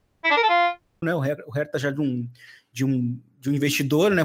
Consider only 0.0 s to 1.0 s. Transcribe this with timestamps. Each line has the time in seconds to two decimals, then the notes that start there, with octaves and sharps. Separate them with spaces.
0.24 E4
0.31 D4
0.37 A#4
0.43 A4
0.49 F4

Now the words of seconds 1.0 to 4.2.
né? O Hertha, o Hertha já de um, de um, de um investidor, né?